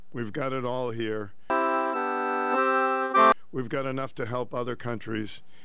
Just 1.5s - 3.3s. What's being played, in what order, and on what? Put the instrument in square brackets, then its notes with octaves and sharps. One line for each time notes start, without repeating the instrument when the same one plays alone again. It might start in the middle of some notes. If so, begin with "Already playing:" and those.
Already playing: [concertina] C4 E4 G4 E6
B3 D4 G4 E6
C4 G4
A3 C4 G4 D6